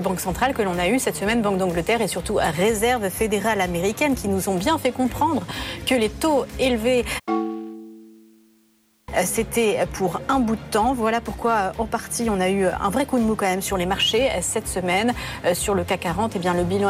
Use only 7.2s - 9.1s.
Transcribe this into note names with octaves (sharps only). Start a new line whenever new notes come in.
A3 E4 A4 F#5 G5 C#6